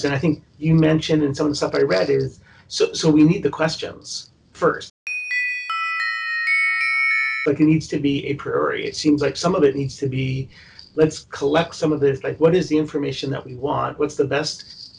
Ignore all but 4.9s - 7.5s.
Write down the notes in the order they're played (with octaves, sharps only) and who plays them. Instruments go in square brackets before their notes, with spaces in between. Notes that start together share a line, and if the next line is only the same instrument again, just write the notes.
[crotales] D#7
B6
E6
A#6
C#7
D7
A6